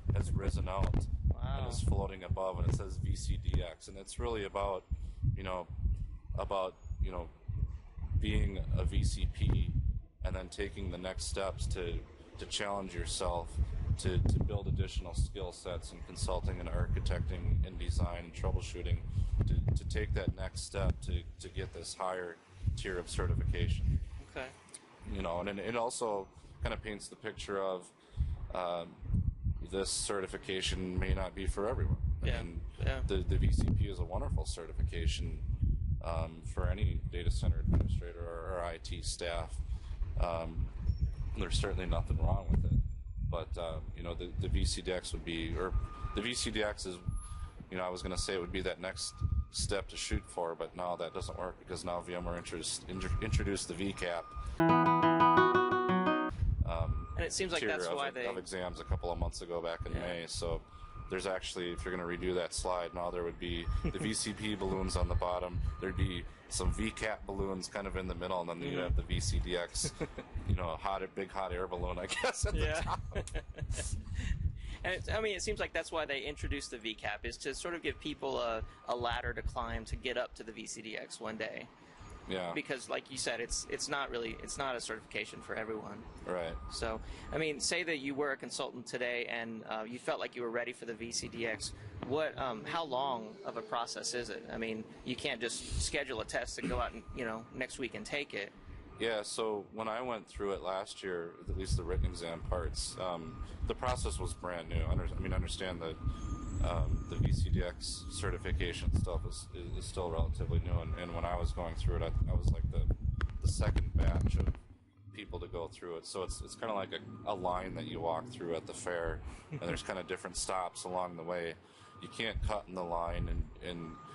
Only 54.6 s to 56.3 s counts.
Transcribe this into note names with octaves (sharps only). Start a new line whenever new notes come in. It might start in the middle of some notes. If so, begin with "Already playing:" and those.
Already playing: E3
B3
B3
E3
B3
F#4
F#4
F#4
F#3
D#4